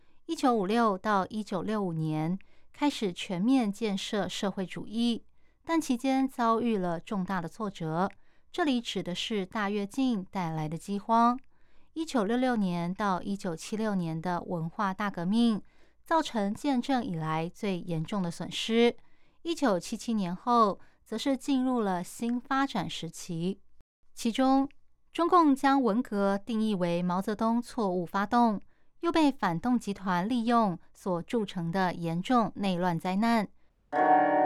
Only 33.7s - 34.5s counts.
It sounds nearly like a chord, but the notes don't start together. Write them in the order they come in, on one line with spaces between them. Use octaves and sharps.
D3 D#3 F#3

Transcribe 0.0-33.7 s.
一九五六到一九六五年开始全面建设社会主义，但期间遭遇了重大的挫折。这里指的是大跃进带来的饥荒。一九六六年到一九七六年的文化大革命，造成建政以来最严重的损失。一九七七年后，则是进入了新发展时期。其中，中共将文革定义为毛泽东错误发动，又被反动集团利用所铸成的严重内乱灾难，